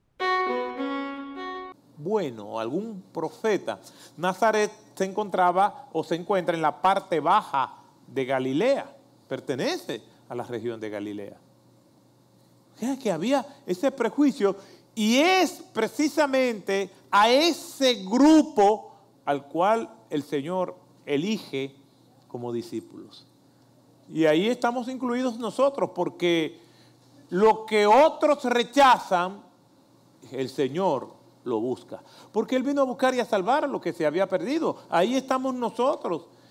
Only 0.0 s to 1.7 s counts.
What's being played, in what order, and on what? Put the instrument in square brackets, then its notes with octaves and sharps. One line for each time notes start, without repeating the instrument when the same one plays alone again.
[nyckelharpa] F#4
B3
C#4
F#4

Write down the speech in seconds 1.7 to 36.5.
bueno, algún profeta. Nazaret se encontraba o se encuentra en la parte baja de Galilea, pertenece a la región de Galilea. O que había ese prejuicio y es precisamente a ese grupo al cual el Señor elige como discípulos. Y ahí estamos incluidos nosotros, porque lo que otros rechazan, el Señor lo busca. Porque Él vino a buscar y a salvar lo que se había perdido. Ahí estamos nosotros.